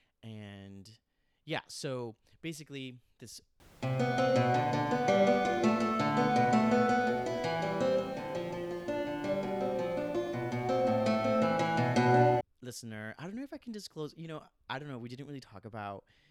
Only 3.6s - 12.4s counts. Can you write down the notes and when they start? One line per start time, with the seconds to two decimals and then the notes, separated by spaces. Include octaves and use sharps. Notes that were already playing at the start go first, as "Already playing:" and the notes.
3.83 C3
3.99 B3
4.18 C4
4.36 B2
4.54 D3
4.73 D3
4.91 B3
5.08 G3
5.27 B3
5.45 F4
5.63 A3
5.80 A3
5.99 D3
6.17 B3
6.36 B2
6.53 A3
6.71 B3
6.89 B3
7.07 B2
7.26 E4
7.44 E3
7.62 G3
7.80 C4
7.98 C4
8.17 D3
8.35 F3
8.52 F3
8.71 F4
8.88 D4
9.07 D3
9.24 G3
9.43 B2
9.61 C4
9.79 F3
9.97 D4
10.14 F4
10.33 B2
10.52 B2
10.69 C4
10.87 A2
11.06 A3
11.24 C4
11.42 E3
11.59 E3
11.77 B2
11.96 B2
12.14 D4